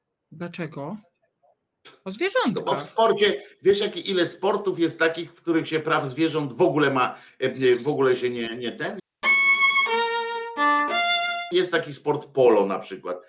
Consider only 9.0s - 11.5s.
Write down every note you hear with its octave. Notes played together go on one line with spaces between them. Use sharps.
C#6
A#4
D4
F5